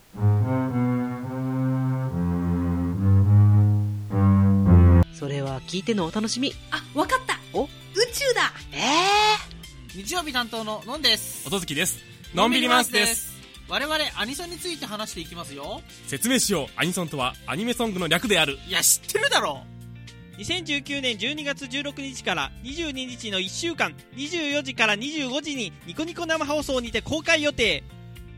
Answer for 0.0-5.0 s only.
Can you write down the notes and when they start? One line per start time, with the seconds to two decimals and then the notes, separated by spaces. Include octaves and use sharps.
0.15 G#2
0.44 C3
0.72 B2
1.28 C3
2.13 F2
2.98 G2
3.26 G#2
4.11 G2
4.67 F2